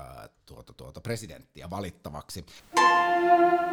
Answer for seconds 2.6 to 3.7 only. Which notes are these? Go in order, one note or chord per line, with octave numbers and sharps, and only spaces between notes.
F4 A5 C6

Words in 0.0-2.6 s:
tuota, tuota presidenttiä valittavaksi.